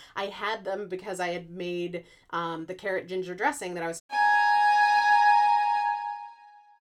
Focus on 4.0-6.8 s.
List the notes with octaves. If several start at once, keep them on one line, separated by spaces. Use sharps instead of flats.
G#5 A#5